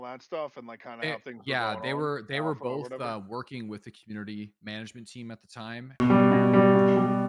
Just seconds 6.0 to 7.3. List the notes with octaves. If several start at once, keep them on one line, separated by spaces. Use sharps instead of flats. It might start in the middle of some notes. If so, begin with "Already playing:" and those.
Already playing: B2
G3
B2
G3
B2
G3